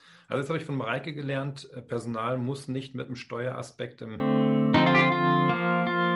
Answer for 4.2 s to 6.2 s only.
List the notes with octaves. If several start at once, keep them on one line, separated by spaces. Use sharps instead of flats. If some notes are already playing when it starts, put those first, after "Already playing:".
Already playing: D3 A3 C4
D3 F3 C4 D#4
F4
G4
F4
F4
F3 A#3
F4